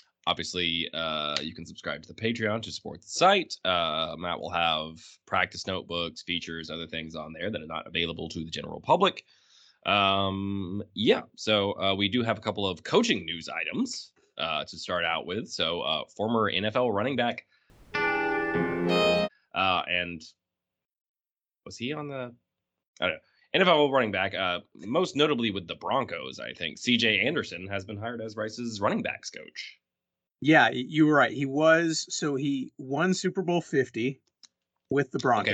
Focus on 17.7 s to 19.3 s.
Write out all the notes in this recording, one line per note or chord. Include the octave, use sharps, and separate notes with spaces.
E3 D4 G4 G#4
F2 F3 G#4
G#3 A#3 C4 G#4 D#5